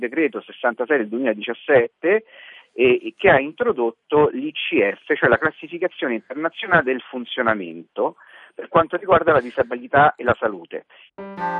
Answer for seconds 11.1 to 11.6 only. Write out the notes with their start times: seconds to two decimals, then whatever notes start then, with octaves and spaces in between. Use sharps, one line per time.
11.18 G3
11.37 F3 D4 G4 C5